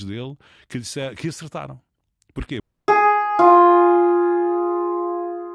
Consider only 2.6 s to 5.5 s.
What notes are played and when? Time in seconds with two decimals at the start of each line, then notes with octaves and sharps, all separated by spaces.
2.88 G#4
3.39 F4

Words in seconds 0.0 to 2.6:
dele, que, disser, que acertaram. Porquê?